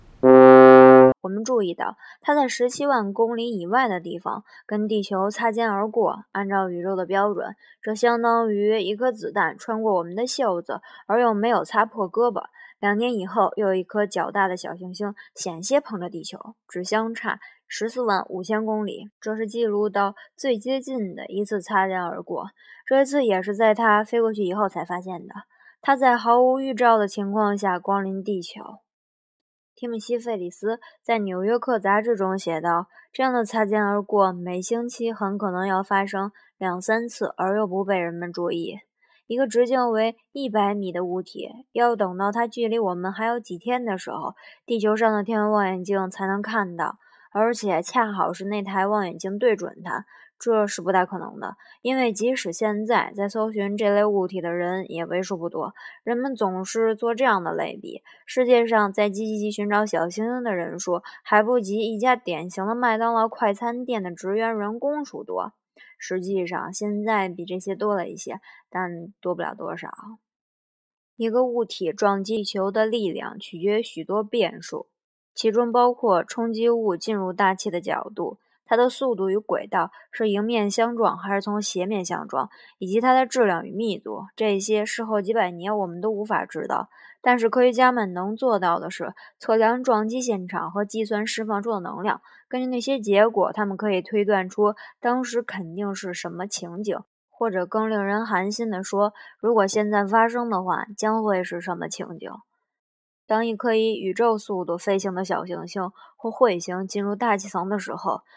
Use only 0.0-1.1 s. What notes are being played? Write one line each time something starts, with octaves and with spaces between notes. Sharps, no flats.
C3